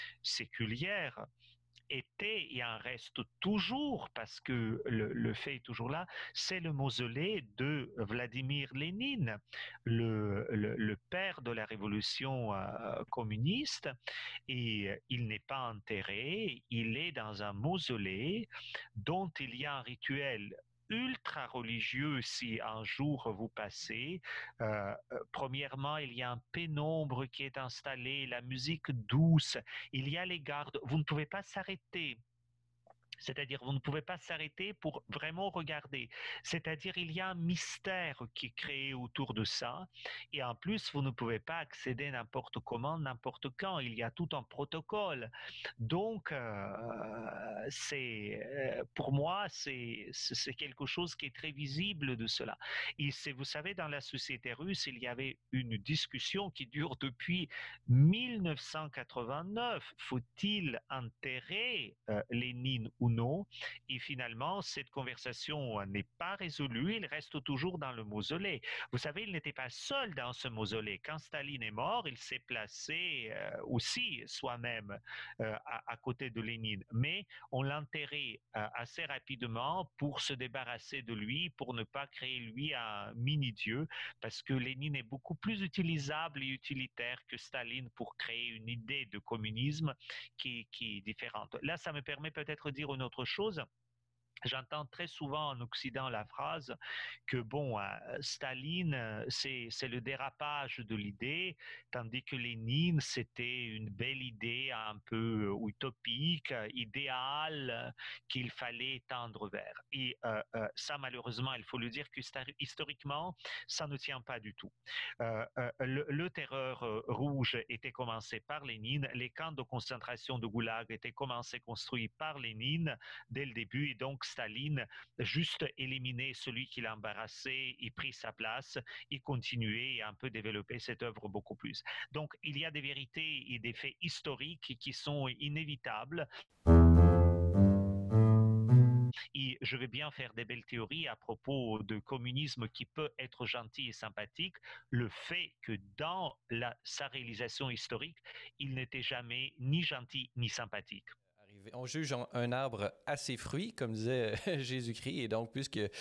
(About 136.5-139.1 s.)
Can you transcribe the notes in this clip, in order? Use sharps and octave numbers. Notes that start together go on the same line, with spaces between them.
E2
F2
G2
A2
B2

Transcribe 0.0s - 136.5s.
séculière, était et en reste toujours, parce que le, fait est toujours là, c'est le mausolée de Vladimir Lénine, le, père de la révolution euh, communiste. Et il n'est pas enterré, il est dans un mausolée dont il y a un rituel ultra religieux si un jour vous passez. Euh, euh, premièrement, il y a un pénombre qui est installé, la musique douce, il y a les gardes. Vous ne pouvez pas s'arrêter. C'est-à-dire, vous ne pouvez pas s'arrêter pour vraiment regarder. C'est-à-dire, il y a un mystère qui est créé autour de ça. Et en plus, vous ne pouvez pas accéder n'importe comment, n'importe quand. Il y a tout un protocole. Donc, euh, c'est, euh, pour moi, c'est, quelque chose qui est très visible de cela. Et vous savez, dans la société russe, il y avait une discussion qui dure depuis 1989. Faut-il enterrer euh, Lénine ou non. Et finalement, cette conversation n'est pas résolue. Il reste toujours dans le mausolée. Vous savez, il n'était pas seul dans ce mausolée. Quand Staline est mort, il s'est placé euh, aussi soi-même euh, à, côté de Lénine. Mais on l'a enterré euh, assez rapidement pour se débarrasser de lui, pour ne pas créer lui un mini-dieu, parce que Lénine est beaucoup plus utilisable et utilitaire que Staline pour créer une idée de communisme qui, qui est différente. Là, ça me permet peut-être de dire autre chose. J'entends très souvent en Occident la phrase que, bon, euh, Staline, euh, c'est le dérapage de l'idée, tandis que Lénine, c'était une belle idée un peu utopique, idéale, qu'il fallait tendre vers. Et euh, ça, malheureusement, il faut le dire que historiquement, ça ne tient pas du tout. le, terreur rouge était commencé par Lénine, les camps de concentration de Goulag étaient commencés, construits par Lénine dès le début, et donc Staline juste éliminer celui qui l'a embarrassé, il pris sa place, et continuer et un peu développer cette œuvre beaucoup plus. Donc, il y a des vérités et des faits historiques qui sont inévitables